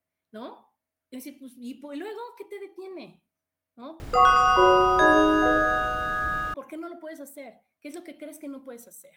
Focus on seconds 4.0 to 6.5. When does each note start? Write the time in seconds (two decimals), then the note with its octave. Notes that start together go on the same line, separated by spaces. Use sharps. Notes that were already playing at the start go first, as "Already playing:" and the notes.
4.13 B4 F#5 C#6 D#6
4.25 F#6
4.36 D#6
4.56 F#4 C#5 F#5 B5
4.98 D#4 G#4 D#5 B5 G#6
5.42 B4 D#5 F#5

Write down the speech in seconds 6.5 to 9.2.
¿Por qué no lo puedes hacer? ¿Qué es lo que crees que no puedes hacer?